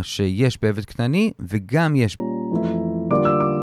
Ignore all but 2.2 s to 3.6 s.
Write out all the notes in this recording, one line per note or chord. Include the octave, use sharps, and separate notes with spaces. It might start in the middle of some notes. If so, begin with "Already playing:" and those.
Already playing: A#2 G3 C#4 A#5
F2 E3 A3 E4
D3 G3 A#3 D4 F4 D6
E6
D6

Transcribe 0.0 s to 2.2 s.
שיש בעבד כנעני וגם יש